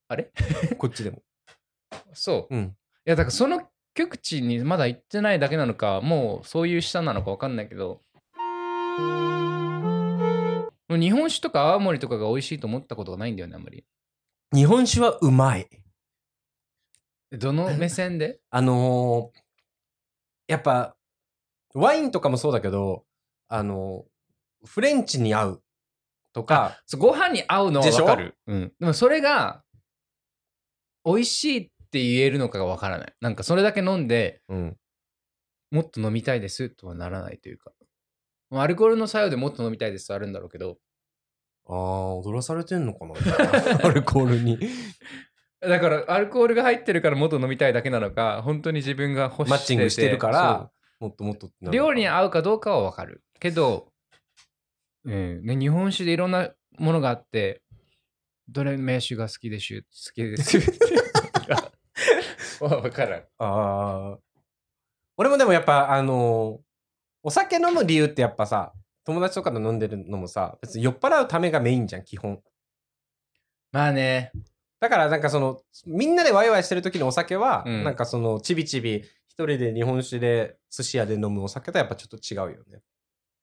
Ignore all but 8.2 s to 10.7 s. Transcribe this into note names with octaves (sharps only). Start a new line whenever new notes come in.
F4 A#5
D#3
F3 A4
A4 A#4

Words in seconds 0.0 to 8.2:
あれ？こっちでも。そう。うん。いや、だからその極地にまだ行ってないだけなのか、もうそういう舌なのか分かんないけど、